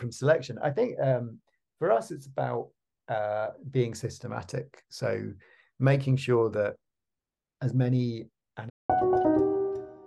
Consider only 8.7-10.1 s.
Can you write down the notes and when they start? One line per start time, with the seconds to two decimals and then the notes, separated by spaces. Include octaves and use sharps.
8.90 F#5
9.01 F#4
9.13 F#5
9.25 D#4
9.36 G4